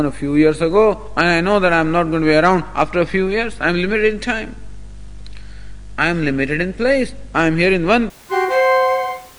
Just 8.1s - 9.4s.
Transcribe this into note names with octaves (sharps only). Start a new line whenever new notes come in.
F#4 G4 C6 F#6
C5 F#5 C6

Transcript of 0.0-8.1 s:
a few years ago and I know that I am not going to be around after a few years. I am limited in time. I am limited in place. I am here in one